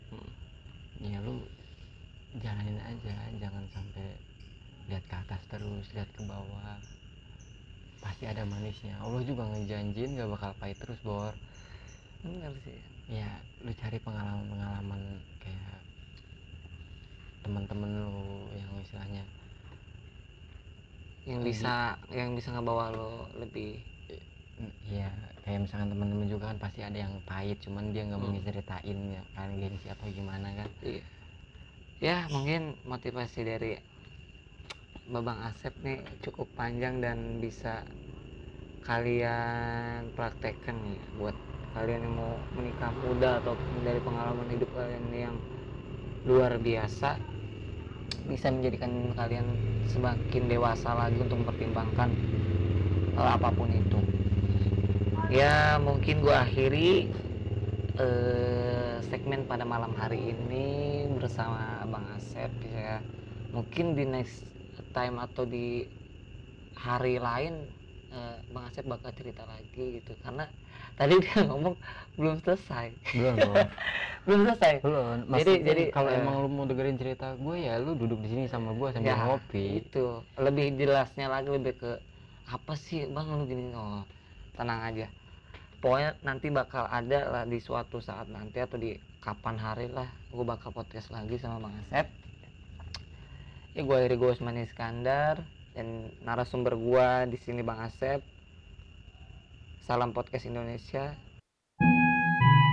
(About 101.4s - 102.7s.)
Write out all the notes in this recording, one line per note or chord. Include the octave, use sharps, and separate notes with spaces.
E3 F3 B3 G#5
B2 D3 B5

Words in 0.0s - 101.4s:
Hmm. ya lu jalanin aja jangan sampai lihat ke atas terus lihat ke bawah. Pasti ada manisnya. Allah juga ngejanjiin gak bakal pahit terus bor. Benar sih. Ya lu cari pengalaman-pengalaman kayak teman-teman lu yang istilahnya. Yang Lebih- bisa yang bisa ngebawa lo lebih ya kayak misalkan teman-teman juga kan pasti ada yang pahit cuman dia nggak mau Hmm. nyeritain ya kan gengsi atau gimana kan. Iya. Ya mungkin motivasi dari Babang Asep nih cukup panjang dan bisa kalian praktekkan nih buat kalian yang mau menikah muda atau dari pengalaman hidup kalian yang luar biasa bisa menjadikan kalian semakin dewasa lagi untuk mempertimbangkan hal apa pun itu. Ya mungkin gua akhiri eh, segmen pada malam hari ini bersama Bang Asep ya. Mungkin di next time atau di hari lain eh, Bang Asep bakal cerita lagi gitu karena tadi dia ngomong belum selesai. Belum belum selesai. Belum. Jadi- Maksudnya jadi, kalau eh, emang lu mau dengerin cerita gue ya lu duduk di sini sama gue sambil Ya, ngopi. itu. Lebih jelasnya lagi lebih ke apa sih bang lu gini? Oh tenang aja. Pokoknya nanti bakal ada lah di suatu saat nanti atau di kapan hari lah gue bakal podcast lagi sama bang Asep. Ya gue gue Usmani Iskandar dan narasumber gue di sini bang Asep. Salam podcast Indonesia.